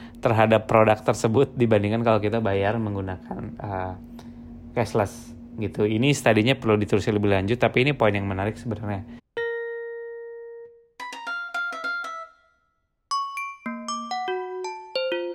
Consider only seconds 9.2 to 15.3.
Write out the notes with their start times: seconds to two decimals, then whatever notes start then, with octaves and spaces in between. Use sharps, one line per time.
9.37 A#4 A#6
11.00 B5
11.12 A#5
11.27 F5
11.54 F5
11.72 E5
11.84 F5
12.04 E5
13.11 C#6
13.37 D7
13.66 A#3
13.88 D6
14.11 F#5
14.28 F#4
14.64 A5
14.96 C5
15.12 F4